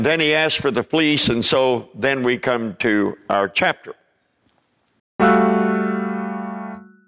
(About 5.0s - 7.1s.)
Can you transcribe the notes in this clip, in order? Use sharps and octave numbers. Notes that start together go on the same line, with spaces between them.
G3 A3 F#4 F5 E6 F#6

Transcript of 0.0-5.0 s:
then he asked for the fleece. And so then we come to our chapter.